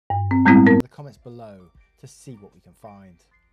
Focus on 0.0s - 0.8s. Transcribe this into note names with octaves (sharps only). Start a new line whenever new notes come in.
G2
C4
A2 G3 G#3 B3 C4 E4
B3 A#4